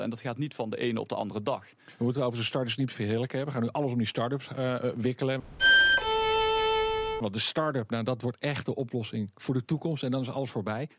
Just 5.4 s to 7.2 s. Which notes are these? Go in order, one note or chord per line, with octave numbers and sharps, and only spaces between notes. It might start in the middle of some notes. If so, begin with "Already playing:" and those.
G6
A4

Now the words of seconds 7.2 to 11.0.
Want de start-up, nou, dat wordt echt de oplossing voor de toekomst. En dan is alles voorbij.